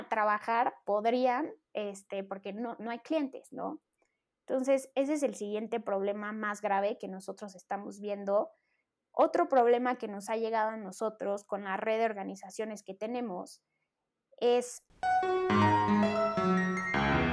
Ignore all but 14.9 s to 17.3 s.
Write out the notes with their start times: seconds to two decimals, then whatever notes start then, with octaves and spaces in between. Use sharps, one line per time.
15.03 F#5
15.23 F#4
15.50 G#2
15.62 A#5
15.88 G#3
16.03 E5
16.16 E6
16.37 F#3
16.57 A#6
16.77 C7
16.94 C#2
17.12 E2